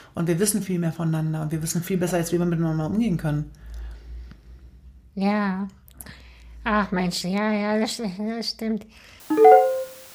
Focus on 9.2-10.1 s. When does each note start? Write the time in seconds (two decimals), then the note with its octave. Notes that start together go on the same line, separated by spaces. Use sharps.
9.30 D#4
9.37 A4
9.44 F#5
9.52 C5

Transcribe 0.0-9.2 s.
Und wir wissen viel mehr voneinander und wir wissen viel besser, wie wir miteinander umgehen können. Ja. Ach Mensch, ja, ja, das, das stimmt.